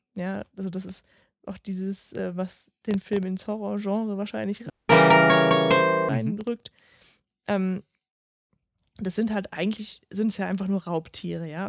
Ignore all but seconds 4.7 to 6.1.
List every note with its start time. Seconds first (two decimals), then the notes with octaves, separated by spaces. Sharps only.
4.89 C#3 E3 G3 A#4
5.10 A#4
5.30 C#5
5.51 C#5
5.71 C5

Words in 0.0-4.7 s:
Ja, also das ist auch dieses, äh, was den Film ins Horrorgenre wahrscheinlich mhm.